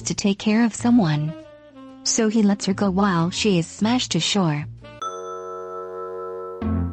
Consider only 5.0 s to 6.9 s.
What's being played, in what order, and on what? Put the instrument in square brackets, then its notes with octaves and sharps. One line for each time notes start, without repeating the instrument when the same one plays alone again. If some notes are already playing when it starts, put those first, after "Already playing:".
[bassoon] F#2 [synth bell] E6
[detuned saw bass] F2 [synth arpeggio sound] A3